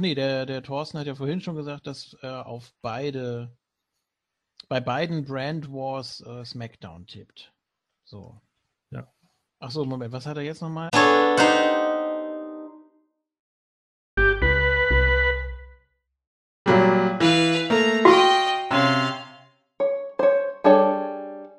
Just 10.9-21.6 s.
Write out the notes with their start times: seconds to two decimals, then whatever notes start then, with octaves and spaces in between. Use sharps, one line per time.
10.93 B3 D4 G#4 A4 C#5
11.37 D#4 G4 C5 F#5
14.17 G1 G4
14.42 C#2 B4
14.91 C2
16.66 A#2 F#3 G3
17.20 E3 B4 F5
17.70 A3 A#3 A#5
18.05 F#4 D#5 F5 G5 C#6
18.71 C3 C#4 F5 C6
19.80 C#5
20.19 C5 C#5
20.64 G3 D4 G#4 A4 C#5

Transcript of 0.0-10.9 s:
nee, der, der Thorsten hat ja vorhin schon gesagt, dass äh, auf beide, bei beiden Brand Wars äh, SmackDown tippt. So. Ja. Ach so, Moment, was hat er jetzt nochmal?